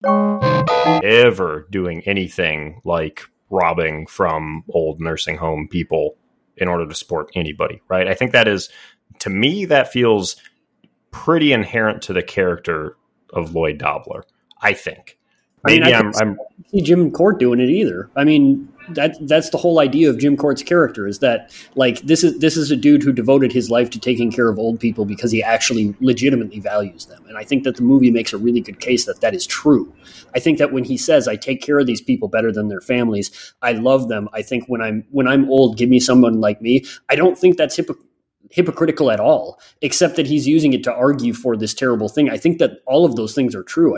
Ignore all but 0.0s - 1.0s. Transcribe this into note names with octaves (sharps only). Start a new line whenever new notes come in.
G#3 C#5 G5 C#6
C2 D#3 C5
A4 B4 D#5 F5 A5 D#6
E3 D#4 F#5 A5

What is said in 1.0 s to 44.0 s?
ever doing anything like robbing from old nursing home people in order to support anybody, right? I think that is, to me, that feels pretty inherent to the character of Lloyd Dobler. I think. Maybe I mean, I am see Jim Court doing it either. I mean, that that's the whole idea of Jim Court's character is that like this is this is a dude who devoted his life to taking care of old people because he actually legitimately values them. And I think that the movie makes a really good case that that is true. I think that when he says I take care of these people better than their families, I love them. I think when I'm when I'm old, give me someone like me. I don't think that's hypocritical hypocritical at all, except that he's using it to argue for this terrible thing. I think that all of those things are true.